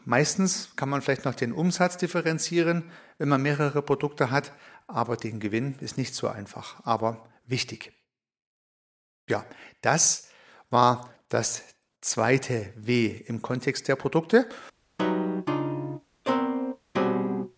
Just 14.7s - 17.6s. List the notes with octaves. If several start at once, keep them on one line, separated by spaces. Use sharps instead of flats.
F#3 G3 D#4 B4 E5
C#3 D4 D#4 F4
B3 C4 A#4 C5 D5
B2 G3 C4 C#4 F#4 G#4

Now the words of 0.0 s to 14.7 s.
Meistens kann man vielleicht noch den Umsatz differenzieren, wenn man mehrere Produkte hat, aber den Gewinn ist nicht so einfach, aber wichtig. Ja, das war das zweite W im Kontext der Produkte.